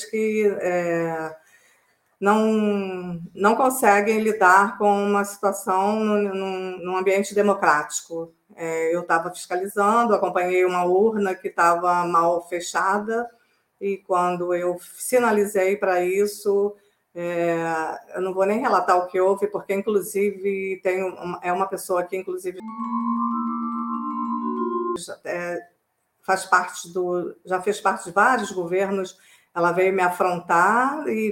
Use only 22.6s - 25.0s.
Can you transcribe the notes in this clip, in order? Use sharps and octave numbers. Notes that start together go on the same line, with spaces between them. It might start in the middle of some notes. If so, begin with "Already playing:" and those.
Already playing: A3
A#3 C#6
C6
A#3 B5
A#3 C6
A#3 D6
D#4 E6
A3 D6
A3 D6
C6
A3 C#6
D4 C6
A#3 B5
D4 B5
F#4
F4 C6
F4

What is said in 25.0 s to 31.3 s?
já, é, faz parte do. já fez parte de vários governos. Ela veio me afrontar e